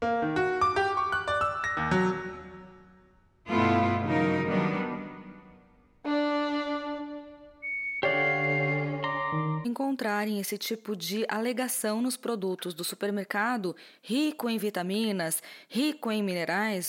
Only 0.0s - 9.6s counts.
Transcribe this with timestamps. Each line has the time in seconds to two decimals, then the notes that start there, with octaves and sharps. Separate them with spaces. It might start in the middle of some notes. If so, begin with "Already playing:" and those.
0.02 A#3
0.22 D#3
0.36 F#4
0.61 D6
0.76 G4
0.97 C#6
1.12 F#6
1.28 D5
1.41 E6
1.64 A#6
1.77 D#2
1.91 F#3
3.47 G2 B2 A3 B3 E4 F4
4.04 C#3 E3 F#3 D#4 A#4
4.46 D#3 F#3 G3 B3 D4
6.05 D4 D5
7.63 C#7
8.03 D3 C#4 G4 C#5 D5 F5 F#5 C7
9.04 A#5 C6 D6
9.32 D#3